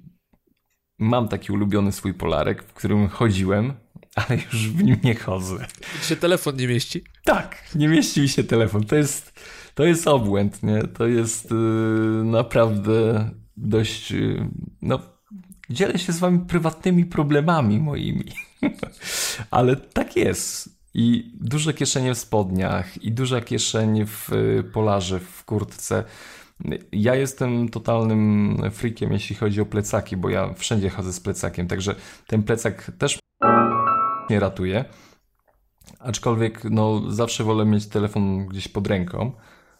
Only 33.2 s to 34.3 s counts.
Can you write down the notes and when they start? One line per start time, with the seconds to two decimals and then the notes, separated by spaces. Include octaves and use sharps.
33.42 A#2 G#3 C#4 G4 E6
33.57 D#6
33.71 C#6
33.87 E6